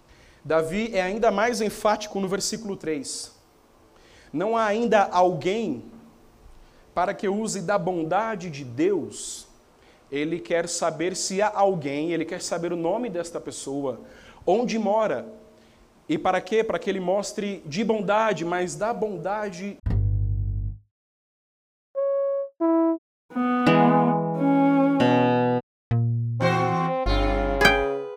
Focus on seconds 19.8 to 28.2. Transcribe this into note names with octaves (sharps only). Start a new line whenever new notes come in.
G1 A2
C#5
E4
B3
E3 G#3
C#4
B2
A#2
E2 C4 F#4 C5
G1 G2 C#3 F4
G#4 B4 G5